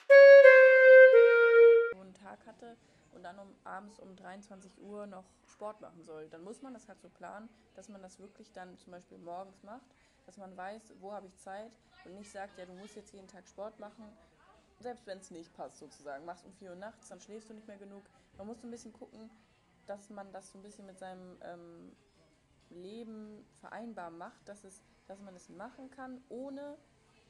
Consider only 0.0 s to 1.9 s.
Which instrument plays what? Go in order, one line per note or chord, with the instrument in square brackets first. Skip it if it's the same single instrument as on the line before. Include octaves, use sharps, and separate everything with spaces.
[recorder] C#5
C5
A#4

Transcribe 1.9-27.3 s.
einen Tag hatte und dann um, abends um 23 Uhr noch Sport machen soll. Dann muss man das halt so planen, dass man das wirklich dann zum Beispiel morgens macht, dass man weiß, wo habe ich Zeit und nicht sagt, ja, du musst jetzt jeden Tag Sport machen, selbst wenn es nicht passt sozusagen. Machst um 4 Uhr nachts, dann schläfst du nicht mehr genug. Man muss so ein bisschen gucken, dass man das so ein bisschen mit seinem ähm, Leben vereinbar macht, dass, es, dass man es machen kann, ohne